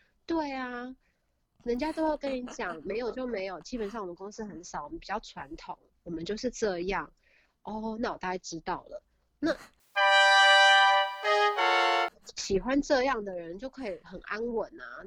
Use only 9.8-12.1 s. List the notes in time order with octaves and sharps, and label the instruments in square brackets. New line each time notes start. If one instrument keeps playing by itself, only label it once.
[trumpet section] D5 G5 B5
G#4 D#5
F4 A4 A#4 C#5 F5 F#5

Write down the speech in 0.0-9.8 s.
对啊，人家都要跟你讲，没有就没有。基本上我们公司很少，我们比较传统，我们就是这样。哦，那我大概知道了。那